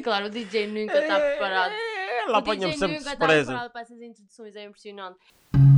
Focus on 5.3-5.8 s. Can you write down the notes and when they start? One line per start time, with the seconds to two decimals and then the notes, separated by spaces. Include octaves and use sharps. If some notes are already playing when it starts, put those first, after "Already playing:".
5.54 C#3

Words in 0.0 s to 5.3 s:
claro, o DJ nunca está preparado. É, Ela O apanha-me DJ sempre nunca está preparado para essas introduções, é impressionante.